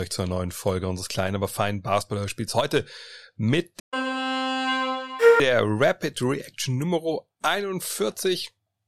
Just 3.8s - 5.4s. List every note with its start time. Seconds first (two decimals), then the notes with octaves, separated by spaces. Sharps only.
3.93 C4
5.20 A#4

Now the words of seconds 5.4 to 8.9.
der Rapid Reaction Nummer 41,